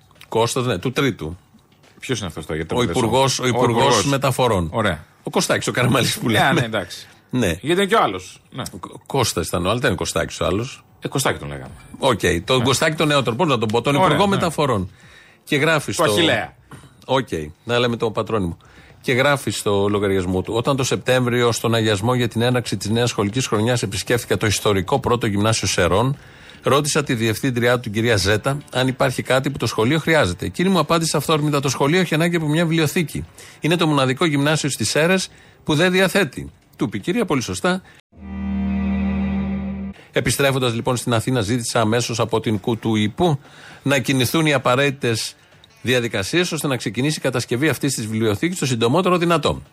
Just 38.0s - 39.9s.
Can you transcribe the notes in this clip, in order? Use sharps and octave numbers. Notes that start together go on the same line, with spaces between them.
D#2 G3